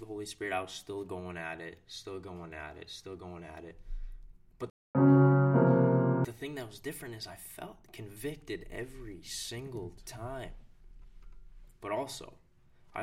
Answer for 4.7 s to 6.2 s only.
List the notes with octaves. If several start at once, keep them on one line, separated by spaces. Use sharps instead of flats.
C#3 F#3 C#4
C3 F3 A#3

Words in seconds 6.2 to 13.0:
the thing that was different is I felt convicted every single time. But also, I